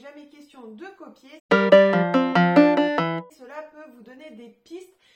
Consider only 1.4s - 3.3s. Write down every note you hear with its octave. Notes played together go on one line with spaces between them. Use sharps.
G3 A#4
G3 D5
F3
C4
F3
D4
D4
E3